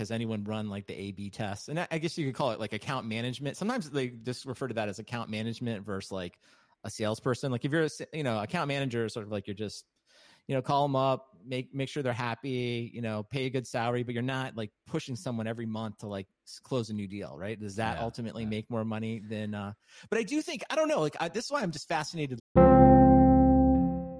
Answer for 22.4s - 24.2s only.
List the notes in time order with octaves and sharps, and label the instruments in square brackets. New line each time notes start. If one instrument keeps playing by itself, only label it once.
[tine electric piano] C#2 F3 C4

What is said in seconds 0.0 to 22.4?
has anyone run like the A B test? And I, I guess you could call it like account management. Sometimes they just refer to that as account management versus like a salesperson. Like if you're a you know account manager, sort of like you're just you know call them up, make make sure they're happy, you know, pay a good salary, but you're not like pushing someone every month to like close a new deal, right? Does that Yeah, ultimately yeah. make more money than? uh But I do think I don't know. Like I, this is why I'm just fascinated.